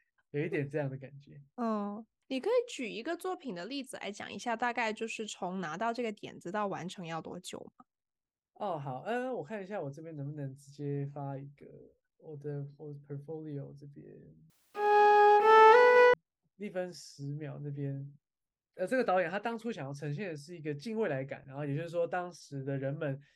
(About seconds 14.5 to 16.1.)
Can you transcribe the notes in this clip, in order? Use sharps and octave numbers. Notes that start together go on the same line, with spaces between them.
G#4
A4
B4